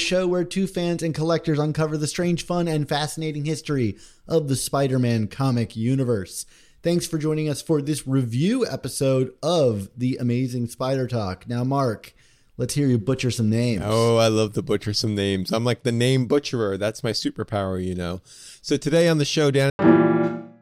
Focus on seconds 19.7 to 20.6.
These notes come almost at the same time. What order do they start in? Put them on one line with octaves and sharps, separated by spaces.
G3 E3 A#2 F3